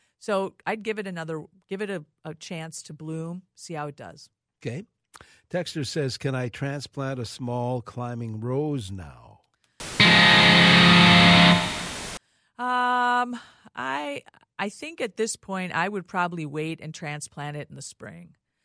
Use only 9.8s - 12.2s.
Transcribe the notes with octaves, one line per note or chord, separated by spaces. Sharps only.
F3 G#3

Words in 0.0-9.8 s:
So I'd give it another, give it a, a chance to bloom, see how it does. Okay. Texter says, "Can I transplant a small climbing rose now?"